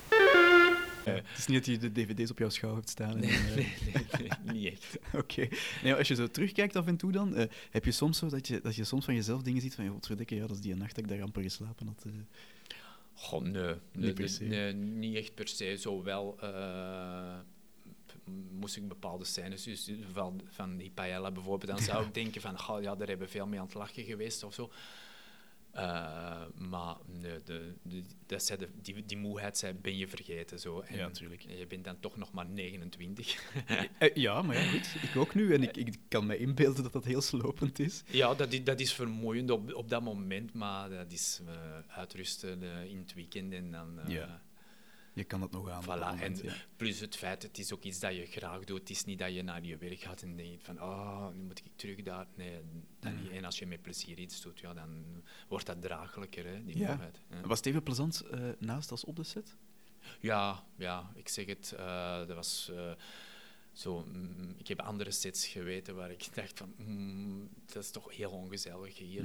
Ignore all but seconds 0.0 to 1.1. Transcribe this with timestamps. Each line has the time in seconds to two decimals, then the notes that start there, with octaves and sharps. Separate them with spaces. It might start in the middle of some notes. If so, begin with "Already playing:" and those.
0.12 A4
0.19 G4
0.27 C#5
0.34 F4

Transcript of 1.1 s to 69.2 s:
nee. Het is niet dat je de dvd's op jouw schouw hebt staan. en Nee, eh, nee, nee, nee, niet echt. Oké. Nee, als je zo terugkijkt af en toe dan, eh, heb je soms zo dat je, dat je soms van jezelf dingen ziet van, ja, verdikken, ja, dat is die nacht dat ik daar amper geslapen had. eh. Goh, nee, Niet per se. nee, niet echt per se. Zo wel eh, moest ik bepaalde scènes, dus van, van die paella bijvoorbeeld, dan zou ik denken van, goh, ja, daar hebben veel mee aan het lachen geweest of zo. Eh, maar nee, de, de, dat zei de, die, die moeheid zei, ben je vergeten. Zo. En Ja, tuurlijk. Je bent dan toch nog maar 29. Eh, ja, maar ja, goed. Ik ook nu. En ik, ik kan me inbeelden dat dat heel slopend is. ja, dat is, dat is vermoeiend op, op dat moment, maar dat is eh, uitrusten in het weekend en dan... Ja. Je kan dat nog aan. Voilà, en ja. plus het feit, het is ook iets dat je graag doet. Het is niet dat je naar je werk gaat en denkt van, oh, nu moet ik terug daar. Nee, dat niet. En als je met plezier iets doet, ja, dan wordt dat draaglijker, hè, die Ja. Was het even plezant eh, naast als op de set? Ja, ja, ik zeg het. eh, dat was eh, zo. mm, ik heb andere sets geweten waar ik dacht van, mm, dat is toch heel ongezellig hier.